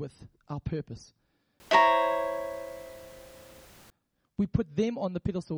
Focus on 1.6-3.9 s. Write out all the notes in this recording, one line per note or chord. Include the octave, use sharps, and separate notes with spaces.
E4 C5 C#5 A#5